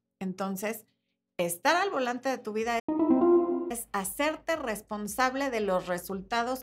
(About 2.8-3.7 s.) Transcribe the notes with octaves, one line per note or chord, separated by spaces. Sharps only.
D#4
E4
C4
F4